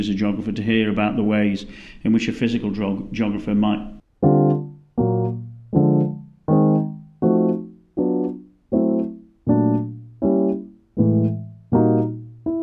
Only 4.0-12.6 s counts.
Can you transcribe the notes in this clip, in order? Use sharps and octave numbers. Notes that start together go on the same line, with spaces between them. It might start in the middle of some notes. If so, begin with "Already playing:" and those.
D3 G3 C4 F4
A#2 F#3 A#3
D3 F3 G#3
D#3 G#3 C4
F3 A3 C4 D#4 F#4
F#3 B3 D4 F4
F#3 A3 C4 E4
A#2 F#3 A3 D4 F#4
G3 A#3 C#4 E4
A2 E3 G#3
A#2 G3 A#3 D#4 F#4
E4